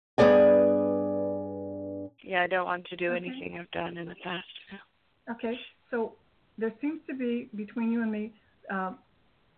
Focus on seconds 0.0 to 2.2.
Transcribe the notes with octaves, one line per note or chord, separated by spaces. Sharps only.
G2 G#3 B3 G#4 D5 G#5